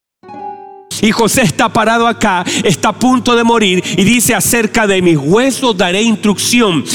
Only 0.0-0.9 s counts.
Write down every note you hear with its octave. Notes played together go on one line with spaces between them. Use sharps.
F#4
G#5
D4
G4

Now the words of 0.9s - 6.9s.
Y José está parado acá, está a punto de morir y dice acerca de mis huesos daré instrucción.